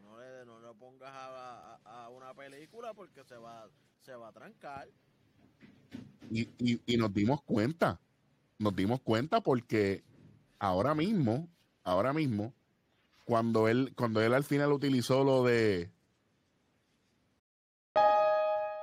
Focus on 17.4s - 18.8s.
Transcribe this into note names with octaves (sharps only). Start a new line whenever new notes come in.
D#5 G#5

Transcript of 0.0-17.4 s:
No le, no le pongas a, una película porque se va, se va a trancar. Y, y, nos dimos cuenta, nos dimos cuenta porque ahora mismo, ahora mismo, cuando él, cuando él al final utilizó lo de